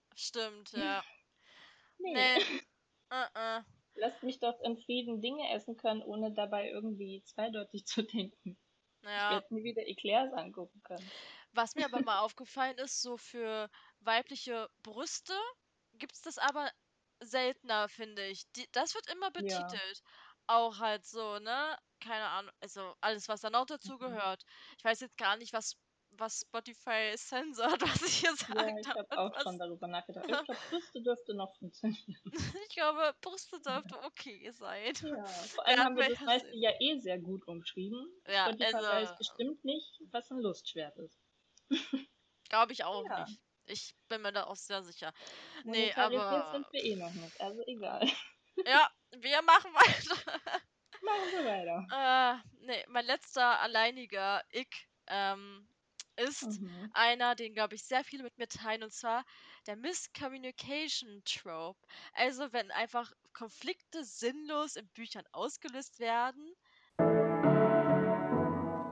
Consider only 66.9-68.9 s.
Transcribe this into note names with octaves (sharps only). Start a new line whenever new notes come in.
E3 A3 D4 A4
D3 F#3 A3 E4
D3 F#3 A3 E4
F#2 E3 B3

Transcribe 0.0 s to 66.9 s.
stimmt, ja. Nee. Nee. Uh-uh. Lasst mich doch in Frieden Dinge essen können, ohne dabei irgendwie zweideutig zu denken. Ich Ja. werde nie wieder Eclairs angucken können. Was mir aber mal aufgefallen ist, so für weibliche Brüste gibt's das aber seltener, finde ich. Die, das wird immer Ja. betitelt. Auch halt so, ne? Keine Ahnung, also alles, was da noch dazu Mhm. gehört. Ich weiß jetzt gar nicht, was, was Spotify sensort, was ich hier Ja, sagen ich habe auch was, schon darüber nachgedacht. Ich glaube, Brüste dürfte noch funktionieren. ich glaube, Brüste dürfte okay sein. Ja, vor allem hat haben wir das meiste ja eh sehr gut umschrieben. Ja, Spotify also- weiß bestimmt nicht, was ein Lustschwert ist. Glaube ich auch Ja. nicht. Ich bin mir da auch sehr sicher. Nee, Monetarisiert aber. sind wir eh noch nicht, also egal. Ja, wir machen weiter. Machen wir weiter. Äh, nee, mein letzter alleiniger Ick ähm, ist Mhm. einer, den glaube ich sehr viele mit mir teilen, und zwar der Miscommunication Trope. Also wenn einfach Konflikte sinnlos in Büchern ausgelöst werden